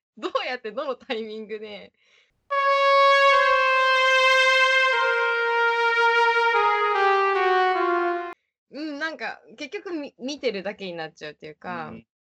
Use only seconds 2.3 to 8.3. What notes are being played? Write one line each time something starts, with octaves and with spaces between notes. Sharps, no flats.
C#5
C5
A#4
G#4
G4
F#4
F4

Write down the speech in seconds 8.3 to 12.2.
うん、なんか結局み見てるだけになっちゃうっていうか、うん